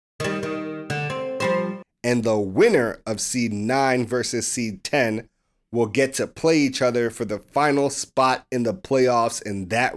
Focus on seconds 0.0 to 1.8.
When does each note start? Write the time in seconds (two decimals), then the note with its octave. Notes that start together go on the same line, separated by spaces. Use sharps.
0.20 D#3 G3
0.43 D#3
0.90 D3
1.10 C4
1.40 F3 G3 C5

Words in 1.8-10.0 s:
and the winner of seed nine versus seed 10 will get to play each other for the final spot in the playoffs in that